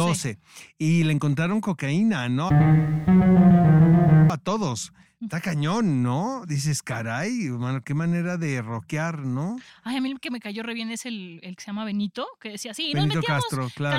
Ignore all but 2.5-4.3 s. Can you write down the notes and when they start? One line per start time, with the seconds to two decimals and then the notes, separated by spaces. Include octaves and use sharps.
2.51 D3
2.61 D#3
3.08 F#3
3.22 F#3
3.37 F3
3.51 F3
3.65 D#3
3.80 E3
3.93 F3
4.08 D#3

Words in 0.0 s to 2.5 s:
12. Y le encontraron cocaína, ¿no?